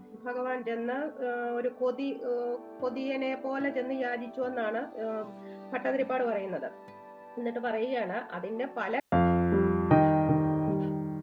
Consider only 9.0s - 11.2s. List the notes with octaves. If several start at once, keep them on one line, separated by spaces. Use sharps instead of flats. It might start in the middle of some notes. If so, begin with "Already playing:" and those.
F2 F5
G3
D#3 D#5 G5
D#3
G3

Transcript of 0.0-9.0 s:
ഭഗവാൻ ചെന്ന് ഒരു കൊതി കൊതിയനെ പോലെ ചെന്ന് യാചിച്ചു എന്നാണ് ഭട്ടതിരിപ്പാട് പറയുന്നത്. എന്നിട്ട് പറയുകയാണ് അതിന്റെ പല